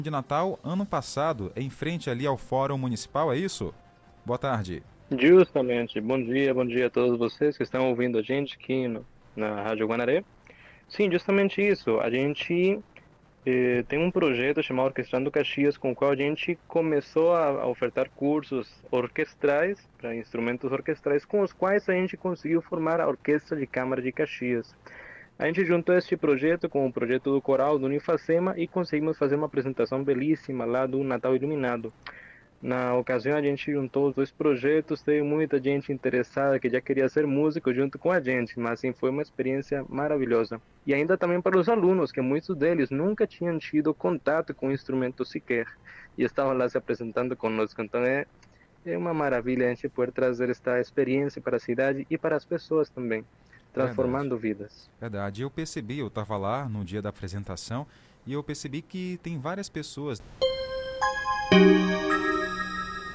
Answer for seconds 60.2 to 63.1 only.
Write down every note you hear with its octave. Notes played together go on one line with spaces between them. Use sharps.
C5
G#5 C6 G#6
F#3 D#4 F#4 G4 D#5 G#6
D#6 E6 G#6 A#6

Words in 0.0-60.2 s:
de Natal ano passado, em frente ali ao Fórum Municipal, é isso? Boa tarde. Justamente. Bom dia, bom dia a todos vocês que estão ouvindo a gente aqui no, na Rádio Guanaré. Sim, justamente isso. A gente eh, tem um projeto chamado Orquestrando Caxias, com o qual a gente começou a, a ofertar cursos orquestrais para instrumentos orquestrais, com os quais a gente conseguiu formar a Orquestra de Câmara de Caxias. A gente juntou este projeto com o projeto do coral do Unifacema e conseguimos fazer uma apresentação belíssima lá do Natal Iluminado. Na ocasião a gente juntou os dois projetos, teve muita gente interessada que já queria ser músico junto com a gente, mas assim foi uma experiência maravilhosa. E ainda também para os alunos, que muitos deles nunca tinham tido contato com o instrumento sequer e estavam lá se apresentando conosco. Então é, é uma maravilha a gente poder trazer esta experiência para a cidade e para as pessoas também, transformando vidas. Verdade. Eu percebi, eu estava lá no dia da apresentação e eu percebi que tem várias pessoas,